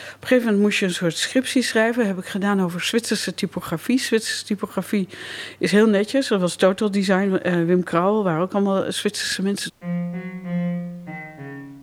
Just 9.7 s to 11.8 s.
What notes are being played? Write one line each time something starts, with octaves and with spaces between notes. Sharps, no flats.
F3
F#3
F3
D#3
C#3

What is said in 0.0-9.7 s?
gegeven moment moest je een soort scriptie schrijven. Dat heb ik gedaan over Zwitserse typografie. Zwitserse typografie is heel netjes. Dat was Total Design, uh, Wim Krauwel, waren ook allemaal Zwitserse mensen.